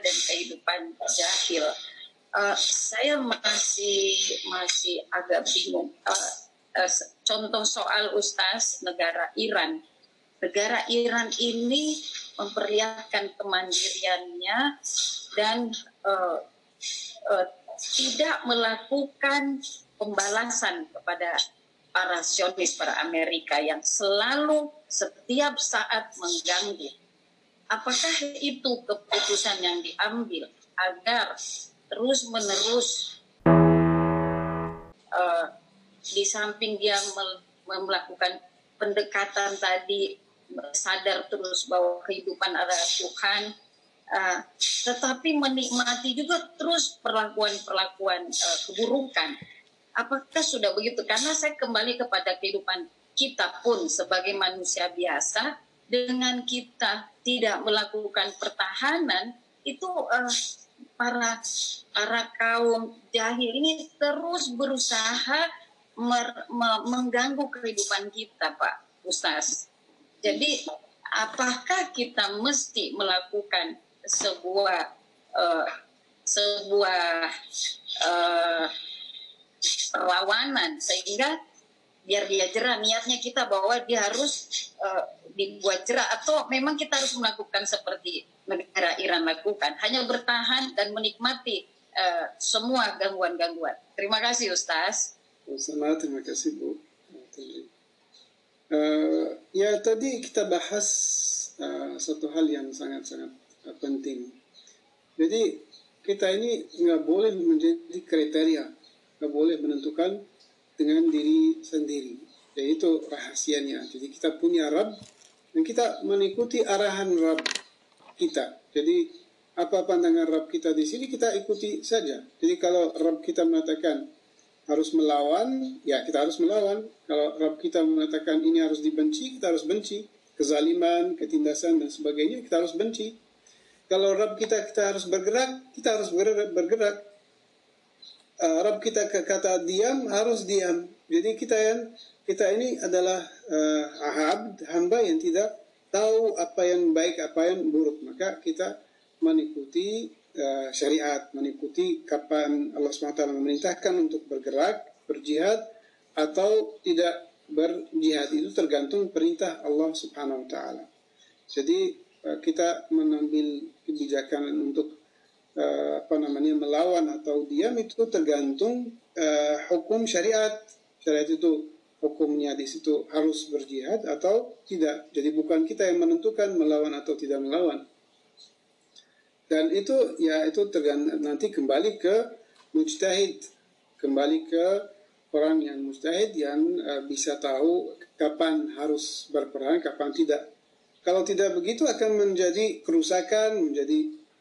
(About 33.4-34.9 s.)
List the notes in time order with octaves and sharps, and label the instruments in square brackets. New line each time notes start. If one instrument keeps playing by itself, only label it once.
[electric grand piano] E2 E3 G#4 C#5 E5